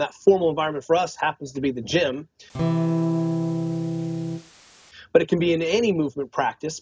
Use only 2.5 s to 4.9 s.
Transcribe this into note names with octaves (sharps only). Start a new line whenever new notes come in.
C3 E3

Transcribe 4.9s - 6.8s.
but it can be in any movement practice.